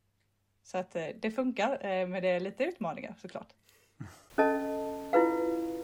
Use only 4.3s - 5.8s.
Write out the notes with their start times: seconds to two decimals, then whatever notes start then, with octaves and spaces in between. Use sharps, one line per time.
4.38 C#4 A4 D#5 A5
5.13 E4 F4 B4 F5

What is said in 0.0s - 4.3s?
Så att det funkar, men det är lite utmaningar såklart.